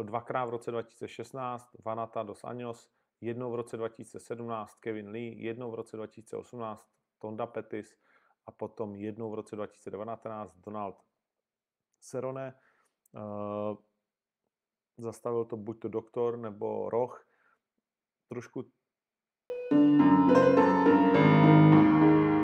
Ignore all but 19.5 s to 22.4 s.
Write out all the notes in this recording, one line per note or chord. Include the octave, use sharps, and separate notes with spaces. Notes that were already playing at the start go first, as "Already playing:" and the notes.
Already playing: B4
D3
F#2
C#3 B4
C5
B4
F#2 A4
G2 A#4
G#1
D#3
D#2
G#2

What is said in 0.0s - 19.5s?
dvakrát v roce 2016, Vanata dos Anjos, jednou v roce 2017 Kevin Lee, jednou v roce 2018 Tonda Pettis, a potom jednou v roce 2019 Donald Serone. Uh, zastavil to buď to doktor nebo Roch. Trošku